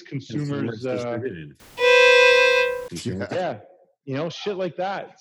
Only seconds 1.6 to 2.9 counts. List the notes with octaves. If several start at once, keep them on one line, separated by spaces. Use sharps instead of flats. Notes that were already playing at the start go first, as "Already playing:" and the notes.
B4 C5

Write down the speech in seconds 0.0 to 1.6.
Consumers. Uh, distributed.